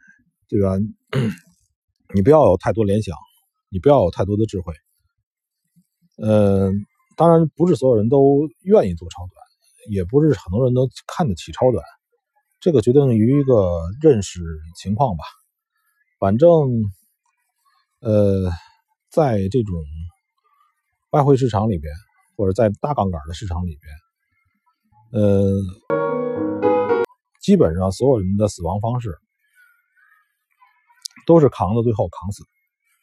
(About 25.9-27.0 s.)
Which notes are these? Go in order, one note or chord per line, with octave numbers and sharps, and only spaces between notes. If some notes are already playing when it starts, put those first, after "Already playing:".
Already playing: D#3 A#4 C#5
B3
G#2
G#2 G#4 B4
F#4 A#4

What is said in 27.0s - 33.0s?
基本上所有人的死亡方式都是扛到最后扛死。